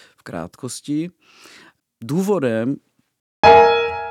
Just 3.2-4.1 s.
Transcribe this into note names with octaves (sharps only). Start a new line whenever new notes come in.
A#4 E5 G#5